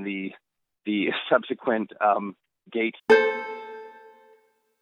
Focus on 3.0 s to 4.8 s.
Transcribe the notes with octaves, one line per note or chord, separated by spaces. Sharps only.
A4 C5